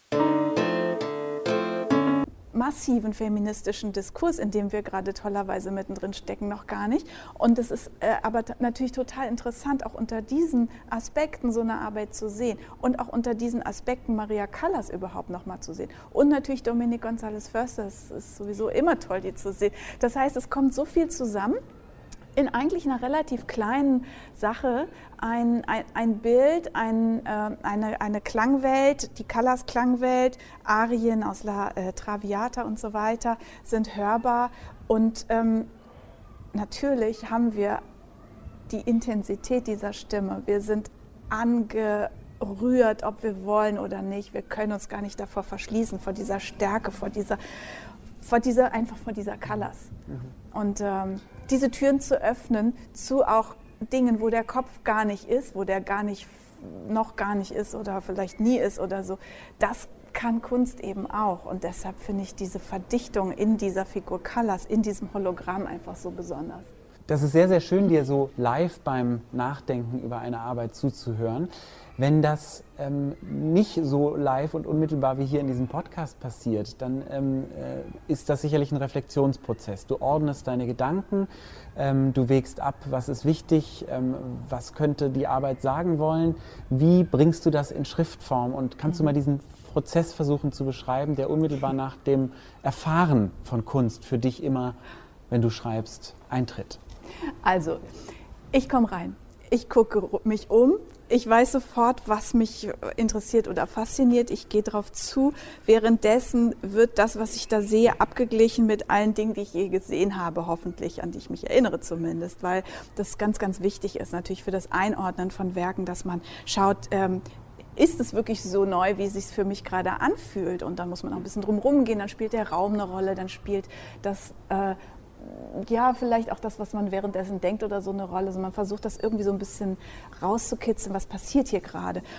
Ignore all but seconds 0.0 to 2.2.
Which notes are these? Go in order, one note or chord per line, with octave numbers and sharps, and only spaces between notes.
D3 D4
D#4
D4
F3 A3 C4
D3
F3 A3 C4
D3 C#4
C#4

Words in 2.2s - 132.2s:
massiven feministischen Diskurs, in dem wir gerade tollerweise mittendrin stecken, noch gar nicht. Und es ist äh, aber natürlich total interessant, auch unter diesen Aspekten so eine Arbeit zu sehen und auch unter diesen Aspekten Maria Callas überhaupt noch mal zu sehen. Und natürlich Dominique González Förster, es ist sowieso immer toll, die zu sehen. Das heißt, es kommt so viel zusammen in eigentlich einer relativ kleinen Sache ein, ein, ein Bild, ein, äh, eine, eine Klangwelt, die Callas Klangwelt, Arien aus La äh, Traviata und so weiter sind hörbar. Und ähm, natürlich haben wir die Intensität dieser Stimme. Wir sind angerührt, ob wir wollen oder nicht. Wir können uns gar nicht davor verschließen, vor dieser Stärke, vor dieser, vor dieser einfach vor dieser Callas. Mhm. Und ähm, diese Türen zu öffnen zu auch Dingen, wo der Kopf gar nicht ist, wo der gar nicht noch gar nicht ist oder vielleicht nie ist oder so, das kann Kunst eben auch. Und deshalb finde ich diese Verdichtung in dieser Figur Callas, in diesem Hologramm einfach so besonders. Das ist sehr, sehr schön, dir so live beim Nachdenken über eine Arbeit zuzuhören. Wenn das ähm, nicht so live und unmittelbar wie hier in diesem Podcast passiert, dann ähm, äh, ist das sicherlich ein Reflexionsprozess. Du ordnest deine Gedanken, ähm, du wägst ab, was ist wichtig, ähm, was könnte die Arbeit sagen wollen, wie bringst du das in Schriftform und kannst du mal diesen Prozess versuchen zu beschreiben, der unmittelbar nach dem Erfahren von Kunst für dich immer, wenn du schreibst, eintritt? Also, ich komme rein. Ich gucke mich um, ich weiß sofort, was mich interessiert oder fasziniert. Ich gehe darauf zu. Währenddessen wird das, was ich da sehe, abgeglichen mit allen Dingen, die ich je gesehen habe, hoffentlich, an die ich mich erinnere zumindest, weil das ganz, ganz wichtig ist natürlich für das Einordnen von Werken, dass man schaut, ähm, ist es wirklich so neu, wie es sich für mich gerade anfühlt? Und dann muss man auch ein bisschen drum rumgehen, dann spielt der Raum eine Rolle, dann spielt das äh, ja, vielleicht auch das, was man währenddessen denkt oder so eine Rolle. Also man versucht das irgendwie so ein bisschen rauszukitzeln, was passiert hier gerade.